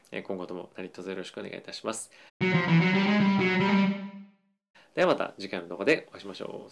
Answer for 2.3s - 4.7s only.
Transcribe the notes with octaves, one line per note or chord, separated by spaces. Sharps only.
F#3
F3
E3
F#3
G3
G#3
G3
F#3
G3
G#3
G3